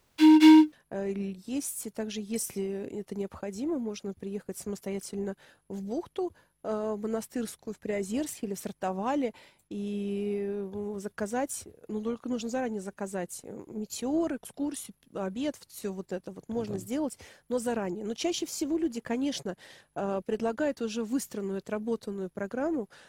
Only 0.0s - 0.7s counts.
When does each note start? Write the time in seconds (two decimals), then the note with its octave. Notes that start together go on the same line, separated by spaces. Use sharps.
0.19 D#4
0.41 D#4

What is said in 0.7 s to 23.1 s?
Есть также, если это необходимо, можно приехать самостоятельно в бухту, Э, монастырскую в Приозерске или в Сартовале и заказать, ну только нужно заранее заказать э, метеор, экскурсию, обед, все вот это вот можно да. сделать, но заранее. Но чаще всего люди, конечно, э, предлагают уже выстроенную, отработанную программу,